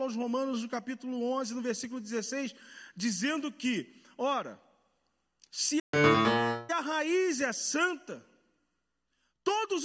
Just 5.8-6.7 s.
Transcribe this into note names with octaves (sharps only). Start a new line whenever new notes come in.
D3
A2
A2
A#2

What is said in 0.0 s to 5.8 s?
aos Romanos, no capítulo 11, no versículo 16, dizendo que, ora, se